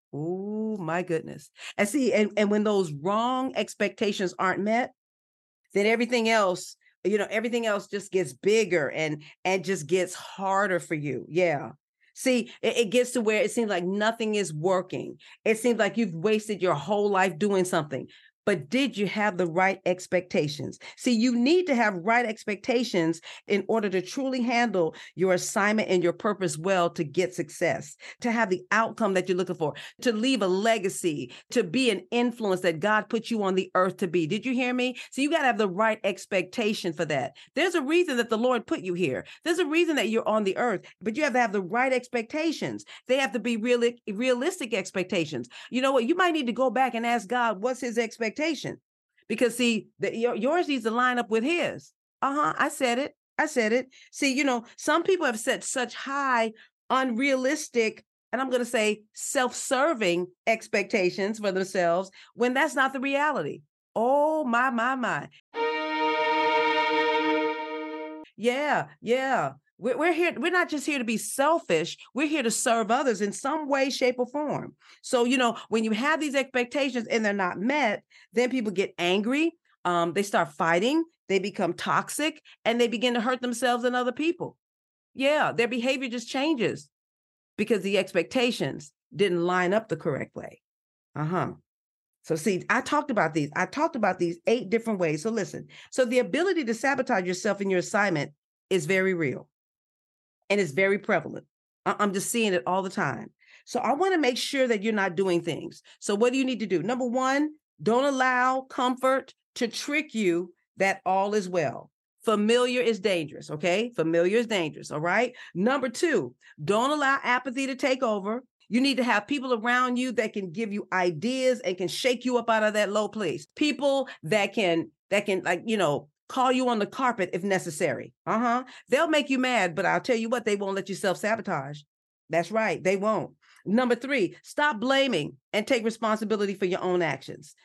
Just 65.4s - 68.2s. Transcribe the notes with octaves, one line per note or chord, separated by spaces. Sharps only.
D#4 A#4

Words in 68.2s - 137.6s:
Yeah, yeah. We're, we're here. We're not just here to be selfish. We're here to serve others in some way, shape, or form. So, you know, when you have these expectations and they're not met, then people get angry um, they start fighting, they become toxic, and they begin to hurt themselves and other people. Yeah, their behavior just changes because the expectations didn't line up the correct way. Uh huh. So, see, I talked about these. I talked about these eight different ways. So, listen. So, the ability to sabotage yourself in your assignment is very real and it's very prevalent. I'm just seeing it all the time. So, I want to make sure that you're not doing things. So, what do you need to do? Number one, don't allow comfort to trick you that all is well. Familiar is dangerous, okay? Familiar is dangerous, all right? Number two, don't allow apathy to take over. You need to have people around you that can give you ideas and can shake you up out of that low place. People that can, that can, like, you know, call you on the carpet if necessary. Uh huh. They'll make you mad, but I'll tell you what, they won't let you self sabotage. That's right. They won't. Number three, stop blaming and take responsibility for your own actions.